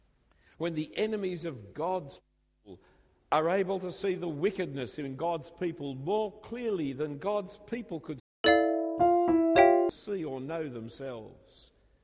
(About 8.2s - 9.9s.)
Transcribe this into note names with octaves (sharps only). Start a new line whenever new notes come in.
E4 A4 D5 E5 F5
F4 F5
E4 E5
F4 G4 C#5 E5 F5 G5